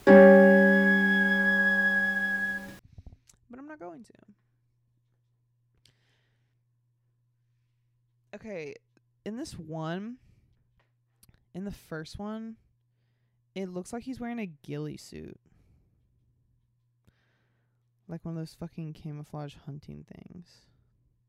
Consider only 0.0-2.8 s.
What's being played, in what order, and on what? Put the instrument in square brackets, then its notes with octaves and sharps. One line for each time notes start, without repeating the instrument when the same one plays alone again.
[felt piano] G3 C#4 [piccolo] G#6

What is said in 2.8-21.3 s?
but I'm not going to. Okay, in this one, in the first one, it looks like he's wearing a ghillie suit. Like one of those fucking camouflage hunting things.